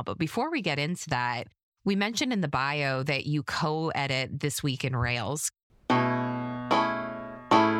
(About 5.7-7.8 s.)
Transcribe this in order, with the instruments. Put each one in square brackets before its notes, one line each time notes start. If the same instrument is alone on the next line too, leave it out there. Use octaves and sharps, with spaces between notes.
[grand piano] B2 [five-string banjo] A3 C#4 E4 G#4
[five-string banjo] A3 C#4 E4 G#4
[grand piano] A2 [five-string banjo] A3 C#4 E4 G#4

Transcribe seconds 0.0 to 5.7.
But before we get into that, we mentioned in the bio that you co edit This Week in Rails.